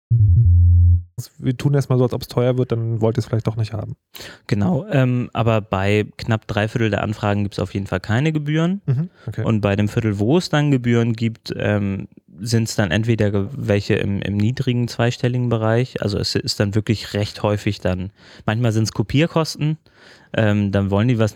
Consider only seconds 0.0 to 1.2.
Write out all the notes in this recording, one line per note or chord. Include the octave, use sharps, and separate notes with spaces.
A#2
G#2
F2
A#2
F2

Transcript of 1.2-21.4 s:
es, wir tun erstmal so, als ob es teuer wird, dann wollt ihr es vielleicht doch nicht haben. Genau, ähm, aber bei knapp drei Viertel der Anfragen gibt es auf jeden Fall keine Gebühren. Mhm. Okay. Und bei dem Viertel, wo es dann Gebühren gibt, ähm, sind es dann entweder welche im, im niedrigen zweistelligen Bereich. Also es ist dann wirklich recht häufig dann, manchmal sind es Kopierkosten. Ähm, dann wollen die was